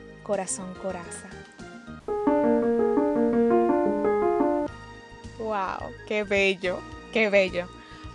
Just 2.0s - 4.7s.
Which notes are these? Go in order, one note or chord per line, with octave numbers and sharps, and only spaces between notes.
G#4
D4
A#3
A#3
G#4
D4
A#3
A#3
F4
D4
G#3
G#4
F4
D4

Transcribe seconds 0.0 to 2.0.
corazón coraza.